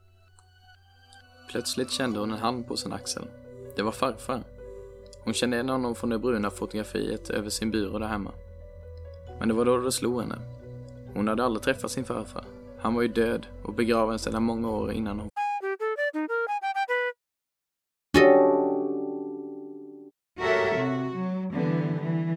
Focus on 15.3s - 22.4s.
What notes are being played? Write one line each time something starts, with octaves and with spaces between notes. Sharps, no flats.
G#5
G4
A4
D5
D#4
A#4
G#5
G5
G5
B4
C#4 D4 F#4 G4 A4 D#5
F#4 G4 A4 A#4 C#5 E5
C3 F#4
F#3
D3 E3 G3 B3
E3